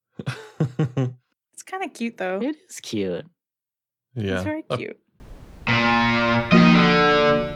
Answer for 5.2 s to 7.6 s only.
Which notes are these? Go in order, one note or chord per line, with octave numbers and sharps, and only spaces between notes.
A#2
D#3 F3 A#3 F#4 D#5
D3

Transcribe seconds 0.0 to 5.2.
it's kind of cute though. It is cute. yeah. It's very Uh, cute.